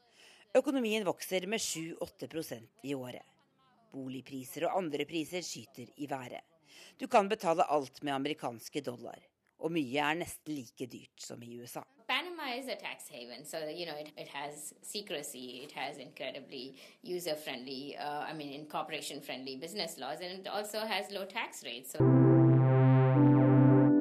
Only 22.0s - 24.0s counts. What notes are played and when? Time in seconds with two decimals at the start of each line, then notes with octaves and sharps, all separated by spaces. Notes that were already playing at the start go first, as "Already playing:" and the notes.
Already playing: A2 C3 E3 B3 E4
23.15 E3 G3 B3 D4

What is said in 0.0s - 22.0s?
Økonomien vokser med 7-8 i året. Boligpriser og andre priser skyter i været. Du kan betale alt med amerikanske dollar og mye er nesten like dyrt som i USA. Panama is a tax haven, so you know it, it has secrecy, it has incredibly user-friendly, uh, I mean incorporation-friendly business laws, and it also has low tax rates, so